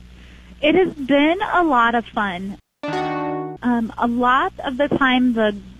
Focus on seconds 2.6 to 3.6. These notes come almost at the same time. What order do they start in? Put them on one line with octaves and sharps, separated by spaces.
D4 D#3 F#4